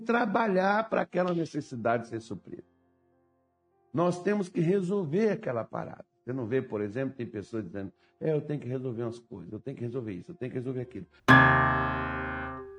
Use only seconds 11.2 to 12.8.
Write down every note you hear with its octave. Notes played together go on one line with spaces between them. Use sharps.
D#2 C3 G#6